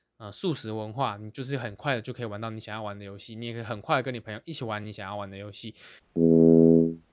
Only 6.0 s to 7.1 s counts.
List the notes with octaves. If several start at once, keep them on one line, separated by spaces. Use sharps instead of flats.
E2